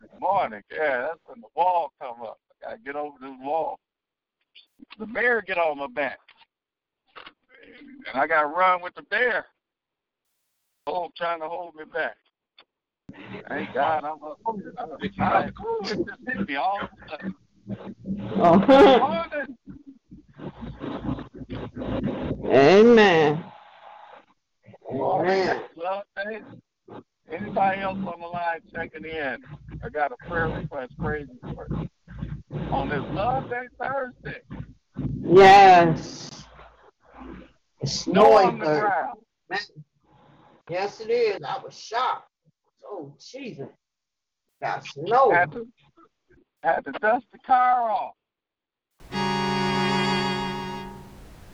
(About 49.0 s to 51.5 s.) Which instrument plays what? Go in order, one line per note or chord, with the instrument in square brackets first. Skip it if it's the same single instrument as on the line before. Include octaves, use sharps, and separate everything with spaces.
[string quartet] C#3 G3 F#4 G#4 A#5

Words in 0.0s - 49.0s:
Good morning. Yeah, that's when the wall come up. I gotta get over this wall. The bear get on my back, and I gotta run with the bear. Oh, trying to hold me back. Thank God I'm up. I'm tired. Ooh, it just hit me all of a sudden. Oh. Amen. Amen. Love. Anybody else on the line checking in? I got a prayer request, praise report. On this Love Day Thursday, Yes. It's snowing on the Thursday. ground. Yes, it is. I was shocked. Oh, Jesus. Got snow. To, had to dust the car off.